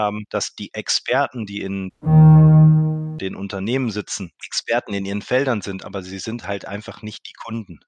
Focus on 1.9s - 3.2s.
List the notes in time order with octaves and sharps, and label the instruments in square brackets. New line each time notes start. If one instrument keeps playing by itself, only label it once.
[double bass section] D#2 D#3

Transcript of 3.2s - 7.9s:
den Unternehmen sitzen, Experten in ihren Feldern sind, aber sie sind halt einfach nicht die Kunden.